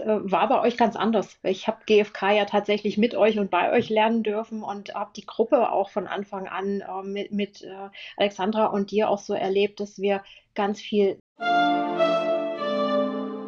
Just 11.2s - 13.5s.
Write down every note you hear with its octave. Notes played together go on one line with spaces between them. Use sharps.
F3 A3 D4 F5
E5
D3 G#3 C4 D5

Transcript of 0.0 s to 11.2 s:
war bei euch ganz anders. Ich habe GFK ja tatsächlich mit euch und bei euch lernen dürfen und habe die Gruppe auch von Anfang an äh, mit, mit äh, Alexandra und dir auch so erlebt, dass wir ganz viel